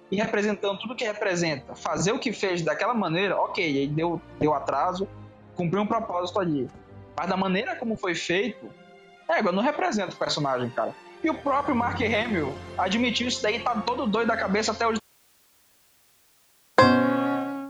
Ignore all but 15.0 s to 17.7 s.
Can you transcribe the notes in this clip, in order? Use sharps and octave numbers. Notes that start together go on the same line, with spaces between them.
B2 C#4 C5 G#6